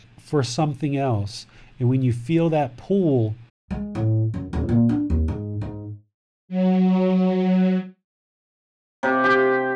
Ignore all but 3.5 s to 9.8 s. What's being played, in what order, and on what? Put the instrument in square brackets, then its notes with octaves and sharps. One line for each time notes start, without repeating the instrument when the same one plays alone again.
[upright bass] G#3
A2
F#2
D#1
A#2
D4
D#2
G#2
G#2
[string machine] F#3
[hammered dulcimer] C3
G4